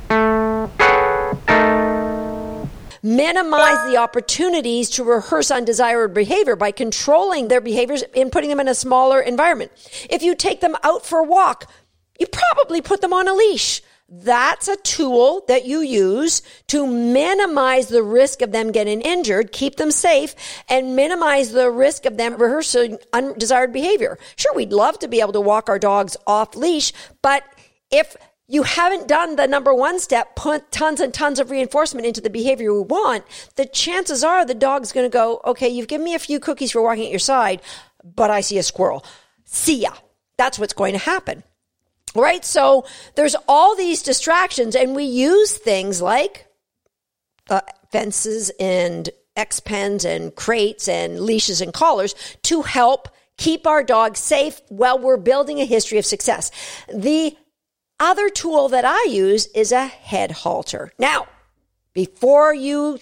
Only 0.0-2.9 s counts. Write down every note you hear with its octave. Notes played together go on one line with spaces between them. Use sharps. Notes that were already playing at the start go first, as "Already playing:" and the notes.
A3
G#4 A4 B4 C#5 F#5 G5
A3 D#4 A#4 A5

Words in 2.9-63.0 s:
Minimize the opportunities to rehearse undesired behavior by controlling their behaviors and putting them in a smaller environment. If you take them out for a walk, you probably put them on a leash. That's a tool that you use to minimize the risk of them getting injured, keep them safe, and minimize the risk of them rehearsing undesired behavior. Sure, we'd love to be able to walk our dogs off leash, but if you haven't done the number one step, put tons and tons of reinforcement into the behavior we want, the chances are the dog's going to go, okay, you've given me a few cookies for walking at your side, but I see a squirrel. See ya. That's what's going to happen. Right? So there's all these distractions and we use things like uh, fences and X pens and crates and leashes and collars to help keep our dogs safe while we're building a history of success. The other tool that I use is a head halter. Now, before you